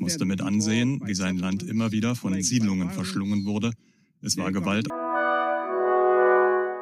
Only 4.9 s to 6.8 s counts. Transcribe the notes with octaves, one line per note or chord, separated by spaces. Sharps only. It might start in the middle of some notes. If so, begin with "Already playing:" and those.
Already playing: B3 E4
D5 F#5
G#3 B3 F#4
B4 D5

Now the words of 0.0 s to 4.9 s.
musste mit ansehen, wie sein Land immer wieder von Siedlungen verschlungen wurde. Es war Gewalt